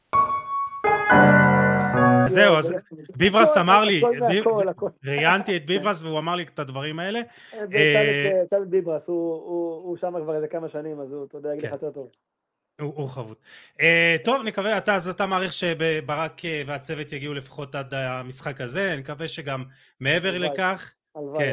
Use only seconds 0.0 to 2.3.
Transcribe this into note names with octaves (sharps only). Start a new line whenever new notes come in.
C#6
G#4 G#5
F#1 G3 D4 F#5 B5 F#6
B2 C#5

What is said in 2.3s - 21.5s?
אז זהו, אז ביברס אמר לי, ראיינתי את ביברס והוא אמר לי את הדברים האלה. אה, תשאל את ביברס, הוא שם כבר איזה כמה שנים, אז הוא, אתה יודע, יגיד לך כן. יותר טוב. הוא חבוד. טוב, נקווה, אתה, אז אתה מעריך שברק והצוות יגיעו לפחות עד המשחק הזה, אני מקווה שגם מעבר לכך. הלוואי, כן.